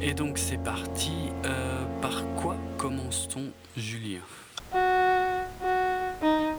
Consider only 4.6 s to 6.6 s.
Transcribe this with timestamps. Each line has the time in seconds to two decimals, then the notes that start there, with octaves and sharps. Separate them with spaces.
4.72 F#4
5.61 F#4
6.22 D#4